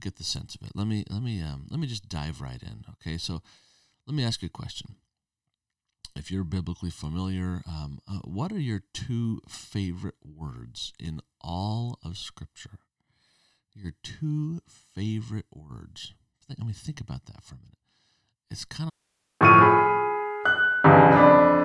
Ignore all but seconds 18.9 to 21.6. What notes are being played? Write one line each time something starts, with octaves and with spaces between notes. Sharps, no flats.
A2 F3 C#6 F6 D#7
G#4 B5
F#6
B1 E2 G2 C#3
F2 D4 B5